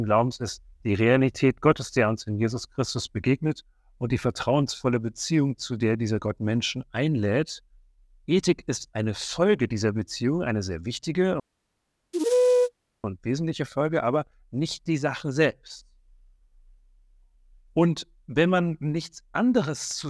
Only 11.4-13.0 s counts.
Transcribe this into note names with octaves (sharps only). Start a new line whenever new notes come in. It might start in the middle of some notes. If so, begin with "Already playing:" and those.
F4
D#4
A#4
B4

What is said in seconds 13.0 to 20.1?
und wesentliche Folge, aber nicht die Sache selbst. Und wenn man nichts anderes zu